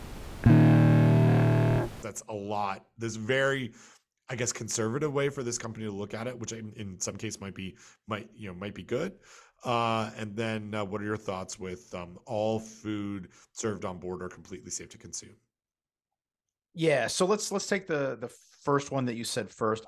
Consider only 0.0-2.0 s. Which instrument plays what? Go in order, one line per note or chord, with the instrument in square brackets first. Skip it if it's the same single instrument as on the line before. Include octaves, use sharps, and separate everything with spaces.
[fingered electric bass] A#2 D#3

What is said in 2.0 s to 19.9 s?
That's a lot. This very I guess conservative way for this company to look at it, which in, in some case might be might you know might be good. Uh, and then uh, what are your thoughts with um, all food served on board are completely safe to consume? Yeah, so let's let's take the the first one that you said first.